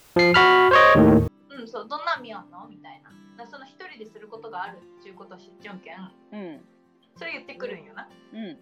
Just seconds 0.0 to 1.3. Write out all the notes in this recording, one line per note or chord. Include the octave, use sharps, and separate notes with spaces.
F3 C7
F#4 B5 F6
C5 C#5 D#5
D#2 A2 D#3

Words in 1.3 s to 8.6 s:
うんそうどんなん見よんの？みたいな。その一人ですることがあるっていうことを知っちゃうけん。うん。それ言ってくるんよな、うん。